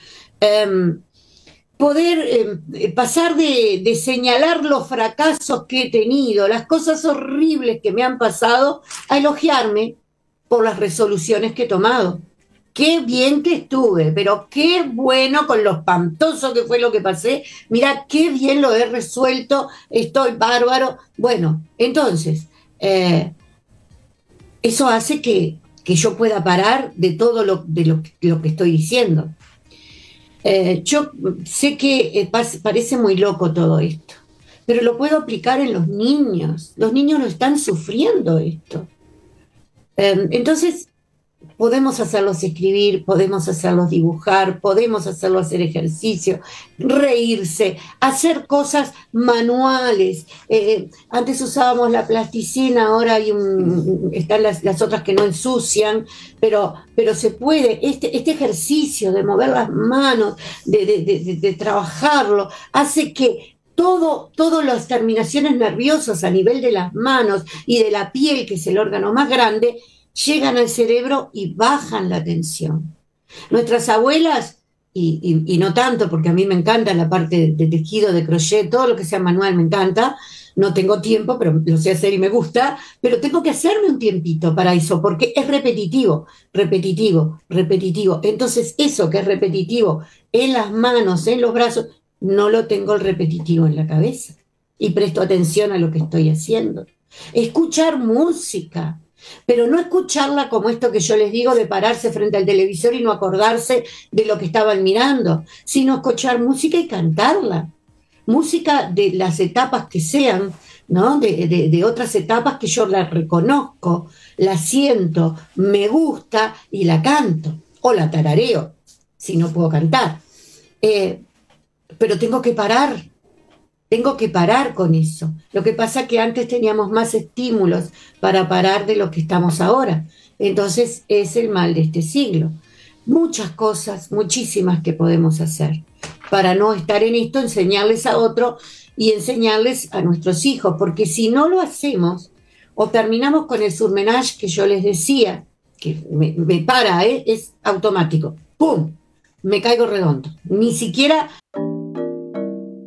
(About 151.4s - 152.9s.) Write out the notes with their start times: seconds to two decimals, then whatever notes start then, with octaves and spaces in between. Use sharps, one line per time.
151.54 E3 A#3 D4 G4 D5
151.95 C4 F4 A#4 D5
152.34 G3 C4 E4 A#4 D5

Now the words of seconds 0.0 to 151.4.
Em, poder eh, pasar de, señalar los fracasos que he tenido, las cosas horribles que me han pasado, a elogiarme por las resoluciones que he tomado. Qué bien que estuve, pero qué bueno con lo espantoso que fue lo que pasé. Mira, qué bien lo he resuelto, estoy bárbaro. Bueno, entonces, eh, eso hace que, yo pueda parar de todo lo, de lo que estoy diciendo. Eh, yo sé que eh, parece muy loco todo esto, pero lo puedo aplicar en los niños. Los niños no están sufriendo esto. Em, entonces, podemos hacerlos escribir, podemos hacerlos dibujar, podemos hacerlos hacer ejercicio, reírse, hacer cosas manuales. Eh, antes usábamos la plasticina, ahora hay están las, otras que no ensucian, pero, pero se puede, este, este ejercicio de mover las manos, de, trabajarlo, hace que todo, todas las terminaciones nerviosas a nivel de las manos y de la piel, que es el órgano más grande, llegan al cerebro y bajan la tensión. Nuestras abuelas, y, no tanto, porque a mí me encanta la parte de, tejido, de crochet, todo lo que sea manual me encanta, no tengo tiempo, pero lo sé hacer y me gusta, pero tengo que hacerme un tiempito para eso, porque es repetitivo, repetitivo, repetitivo. Entonces, eso que es repetitivo en las manos, en los brazos, no lo tengo el repetitivo en la cabeza y presto atención a lo que estoy haciendo. Escuchar música, pero no escucharla como esto que yo les digo de pararse frente al televisor y no acordarse de lo que estaban mirando, sino escuchar música y cantarla. Música de las etapas que sean, ¿no? De, otras etapas que yo la reconozco, la siento, me gusta y la canto, o la tarareo, si no puedo cantar. Eh, pero tengo que parar tengo que parar con eso. Lo que pasa es que antes teníamos más estímulos para parar de lo que estamos ahora. Entonces es el mal de este siglo. Muchas cosas, muchísimas que podemos hacer para no estar en esto, enseñarles a otro y enseñarles a nuestros hijos, porque si no lo hacemos, o terminamos con el surmenage que yo les decía, que me, para, ¿eh? es automático, ¡pum! Me caigo redondo. Ni siquiera